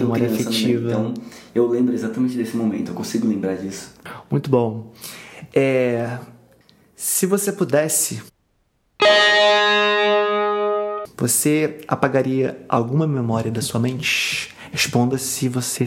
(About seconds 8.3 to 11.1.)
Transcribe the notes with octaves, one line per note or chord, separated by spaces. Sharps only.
G#4 D#5